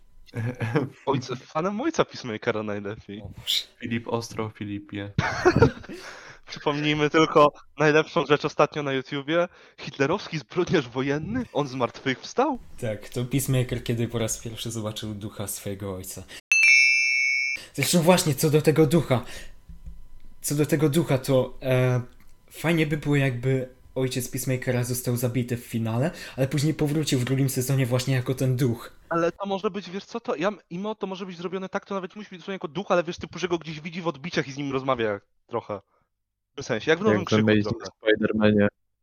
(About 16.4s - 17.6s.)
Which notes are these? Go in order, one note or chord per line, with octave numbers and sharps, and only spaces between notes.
E7
D7
C#7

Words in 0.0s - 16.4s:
Ojca, fanem ojca Peacemakera najlepiej. O Boże. Filip Ostro, Filipie. Przypomnijmy tylko najlepszą rzecz ostatnio na YouTubie. Hitlerowski zbrodniarz wojenny? On z martwych wstał? Tak, to Peacemaker, kiedy po raz pierwszy zobaczył ducha swojego ojca.